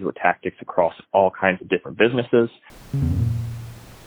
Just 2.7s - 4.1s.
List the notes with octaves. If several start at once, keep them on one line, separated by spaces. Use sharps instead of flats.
C#3
E2
F#2
A#2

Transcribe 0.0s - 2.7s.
what tactics across all kinds of different businesses.